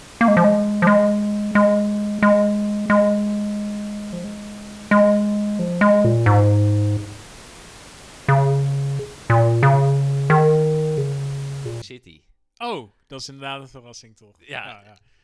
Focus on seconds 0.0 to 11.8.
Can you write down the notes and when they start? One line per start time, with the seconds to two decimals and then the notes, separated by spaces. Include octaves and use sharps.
0.21 A#3
0.28 G#3
0.37 F3
0.44 G#3
0.82 F3
0.87 G#3
1.55 G#3
2.22 G#3
2.90 G#3
4.13 F3
4.24 G#3
4.91 G#3
5.59 F3
5.81 G#3
6.05 A#2
6.26 G#2
8.28 C#3
9.30 A#2
9.63 C#3
10.30 D#3
10.98 C#3
11.65 A#2